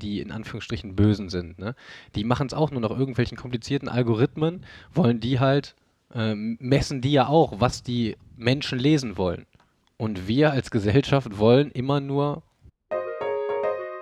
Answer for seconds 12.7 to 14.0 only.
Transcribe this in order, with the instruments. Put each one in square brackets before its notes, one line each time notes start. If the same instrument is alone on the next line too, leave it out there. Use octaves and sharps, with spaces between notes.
[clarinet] F#4 [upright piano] C5 D#5
[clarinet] A#4
[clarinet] G#4 [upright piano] A#4 C#5
[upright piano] A#4 C#5
C5 D#5
[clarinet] F#4